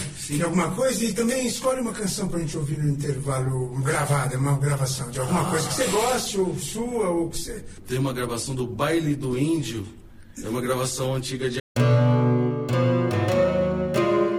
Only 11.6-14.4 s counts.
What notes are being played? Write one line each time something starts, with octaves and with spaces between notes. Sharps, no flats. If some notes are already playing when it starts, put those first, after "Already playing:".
B2 D3
B2 F3
G#2 E3
D#2 F#3
G3 G#3 F4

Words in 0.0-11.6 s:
Sim. de alguma coisa e também escolhe uma canção para a gente ouvir no intervalo gravada, uma gravação de alguma ah. coisa que você goste, ou sua, ou que você. Tem uma gravação do Baile do Índio. É uma gravação antiga de